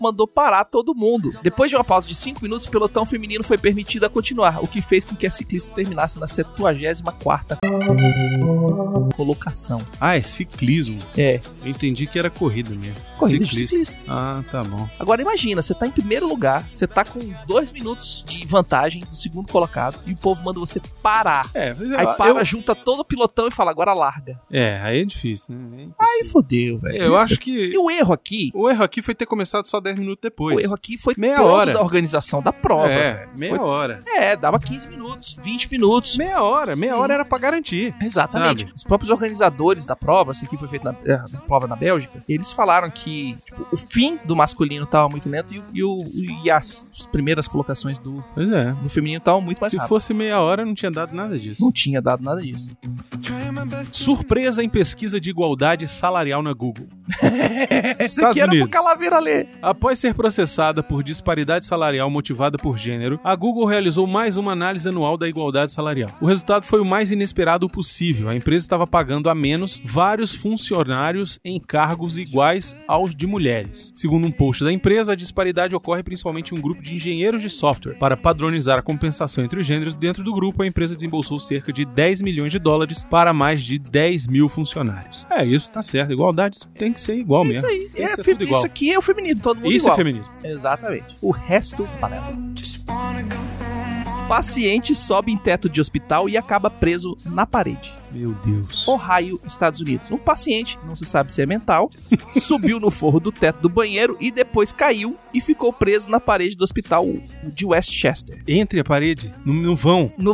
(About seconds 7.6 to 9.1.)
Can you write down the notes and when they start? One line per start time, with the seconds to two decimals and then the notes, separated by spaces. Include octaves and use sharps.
7.63 G3 E5
7.81 F#5
7.89 C3
7.98 F#5
8.16 C3
8.42 E3
8.68 G3
8.96 C3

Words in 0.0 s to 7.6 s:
mandou parar todo mundo. Depois de uma pausa de 5 minutos, o pelotão feminino foi permitido a continuar, o que fez com que a ciclista terminasse na 74ª